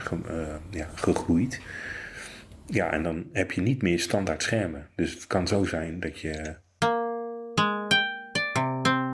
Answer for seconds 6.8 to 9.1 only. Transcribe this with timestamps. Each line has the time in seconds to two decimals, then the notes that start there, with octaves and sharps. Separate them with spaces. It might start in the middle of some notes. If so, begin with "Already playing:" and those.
6.82 A#3
7.57 G#3
7.91 G5
8.35 D5
8.56 C3
8.85 C4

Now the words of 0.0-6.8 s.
ge- eh, ja, gegroeid. Ja, en dan heb je niet meer standaard schermen. Dus het kan zo zijn dat je